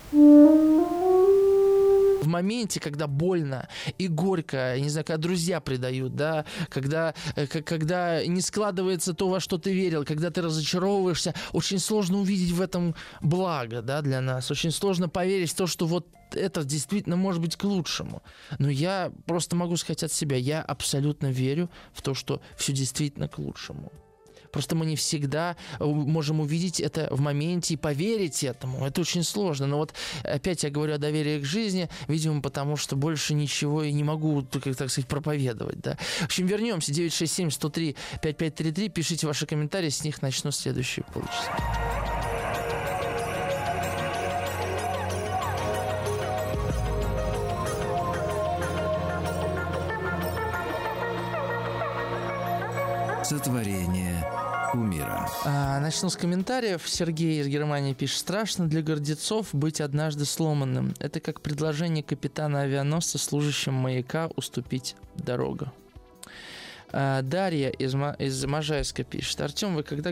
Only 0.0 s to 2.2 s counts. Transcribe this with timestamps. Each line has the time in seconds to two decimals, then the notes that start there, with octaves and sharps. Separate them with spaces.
0.12 D4
0.45 D#4
0.78 F4
1.01 F#4
1.24 G4